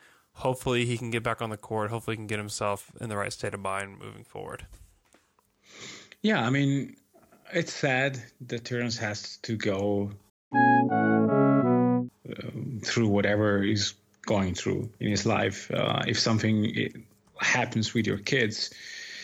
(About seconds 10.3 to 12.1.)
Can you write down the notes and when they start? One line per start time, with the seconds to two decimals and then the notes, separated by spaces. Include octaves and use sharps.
10.53 B2 A3 C#4 G#5
10.89 A2 E3 A3 C#4 F#5
11.26 C#3 G#3 C#4 E5
11.63 B2 F#3 B3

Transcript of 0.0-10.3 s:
Hopefully, he can get back on the court. Hopefully, he can get himself in the right state of mind moving forward. Yeah, I mean, it's sad that Terrence has to go